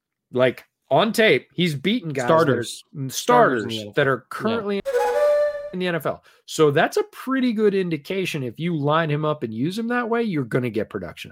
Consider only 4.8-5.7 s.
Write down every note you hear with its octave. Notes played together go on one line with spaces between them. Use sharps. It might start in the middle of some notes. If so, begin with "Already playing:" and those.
C#5
B4
G#5
B4
D5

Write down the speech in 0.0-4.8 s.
Like on tape, he's beaten guys starters, that are, starters, starters that are currently yeah.